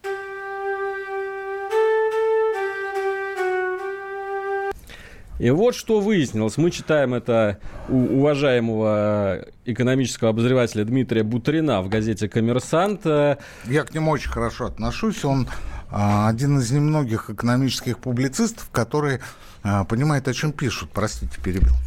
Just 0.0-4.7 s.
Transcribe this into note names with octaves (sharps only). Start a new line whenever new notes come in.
G4
A4
A4
G4
G4
F#4
G4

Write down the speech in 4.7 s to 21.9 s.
И вот что выяснилось. Мы читаем это у уважаемого экономического обозревателя Дмитрия Бутрина в газете «Коммерсант». Я к нему очень хорошо отношусь. Он а, один из немногих экономических публицистов, который а, понимает, о чем пишут. Простите, перебил.